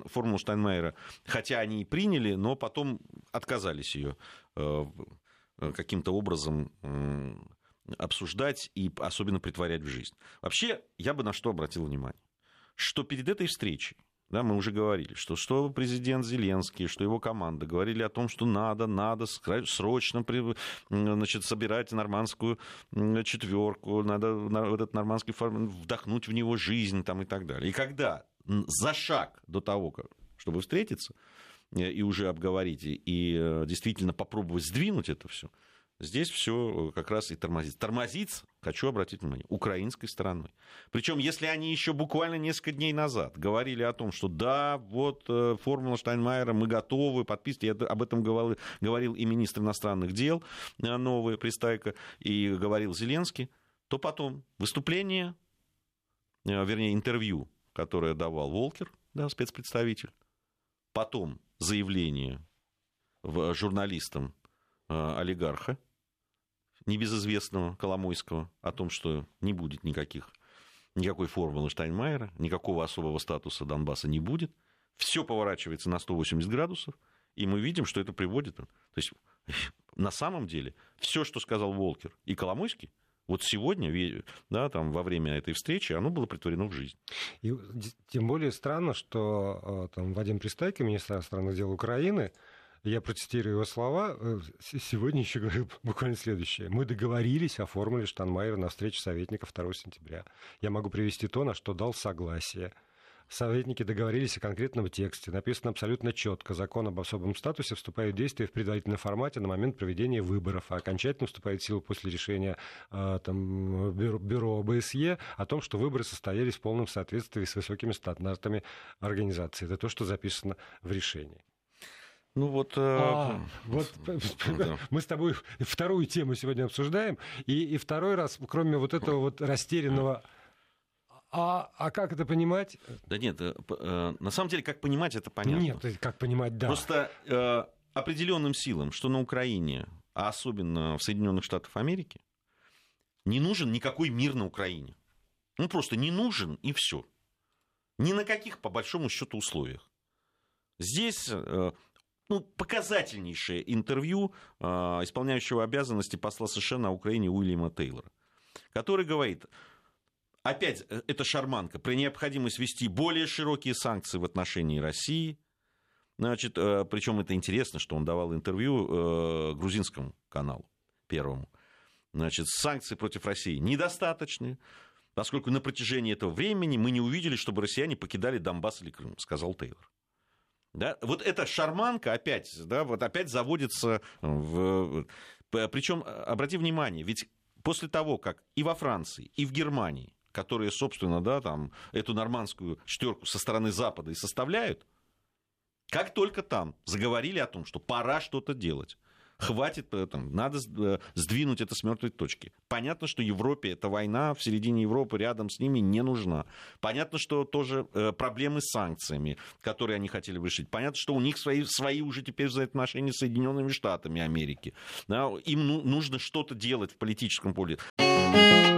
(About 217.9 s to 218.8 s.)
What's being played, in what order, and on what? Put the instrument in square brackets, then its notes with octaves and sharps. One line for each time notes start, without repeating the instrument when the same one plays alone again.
[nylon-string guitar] C#3 [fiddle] F#4
[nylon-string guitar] F#2
[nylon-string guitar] G#3 [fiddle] G#4
[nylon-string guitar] F3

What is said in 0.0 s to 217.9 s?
формулу Штайнмайера, хотя они и приняли, но потом отказались ее каким-то образом обсуждать и особенно притворять в жизнь. Вообще, я бы на что обратил внимание? Что перед этой встречей, да, мы уже говорили, что, что президент Зеленский, что его команда говорили о том, что надо, надо срочно значит, собирать нормандскую четверку, надо этот нормандский формат вдохнуть в него жизнь там, и так далее. И когда за шаг до того, чтобы встретиться э, и уже обговорить, и э, действительно попробовать сдвинуть это все, Здесь все э, как раз и тормозится. Тормозится, хочу обратить внимание, украинской стороной. Причем, если они еще буквально несколько дней назад говорили о том, что да, вот э, формула Штайнмайера, мы готовы подписывать, я об этом говорил, говорил и министр иностранных дел э, новый, Пристайко, и говорил Зеленский, то потом выступление, вернее, интервью, которое давал Волкер, да, спецпредставитель, потом заявление журналистам олигарха, небезызвестного Коломойского о том, что не будет никаких, никакой формулы Штайнмайера, никакого особого статуса Донбасса не будет. Все поворачивается на 180 градусов, и мы видим, что это приводит... То есть на самом деле все, что сказал Волкер и Коломойский, вот сегодня, да, там, во время этой встречи, оно было притворено в жизнь. И тем более странно, что э, там, Вадим Пристайко, министр иностранных дел Украины, я процитирую его слова. Э, сегодня еще говорил буквально следующее. Мы договорились о формуле Штанмайера на встрече советников 2 сентября. Я могу привести то, на что дал согласие. Советники договорились о конкретном тексте. Написано абсолютно четко. Закон об особом статусе вступает в действие в предварительном формате на момент проведения выборов, а окончательно вступает в силу после решения э, там, бюро, бюро ОБСЕ о том, что выборы состоялись в полном соответствии с высокими стандартами организации. Это то, что записано в решении. Ну вот, э, а, вот да. мы с тобой вторую тему сегодня обсуждаем, и, и второй раз, кроме вот этого вот растерянного а, а как это понимать? Да нет, э, э, на самом деле, как понимать, это понятно. Нет, как понимать, да. Просто э, определенным силам, что на Украине, а особенно в Соединенных Штатах Америки, не нужен никакой мир на Украине. Ну, просто не нужен, и все. Ни на каких, по большому счету, условиях. Здесь ну, показательнейшее интервью э, исполняющего обязанности посла США на Украине Уильяма Тейлора, который говорит, опять, э, это шарманка, при необходимости ввести более широкие санкции в отношении России, значит, э, причем это интересно, что он давал интервью э, грузинскому каналу, первому, значит, санкции против России недостаточны, поскольку на протяжении этого времени мы не увидели, чтобы россияне покидали Донбасс или Крым, сказал Тейлор. Да? Вот эта шарманка опять, да, вот опять заводится в... Причем, обрати внимание, ведь после того, как и во Франции, и в Германии, которые, собственно, да, там, эту нормандскую четверку со стороны Запада и составляют, как только там заговорили о том, что пора что-то делать, хватит, э, там, надо э, сдвинуть это с мертвой точки. Понятно, что Европе эта война в середине Европы рядом с ними не нужна. Понятно, что тоже э, проблемы с санкциями, которые они хотели решить. Понятно, что у них свои, свои уже теперь взаимоотношения с Соединенными Штатами Америки. Да, им ну, нужно что-то делать в политическом поле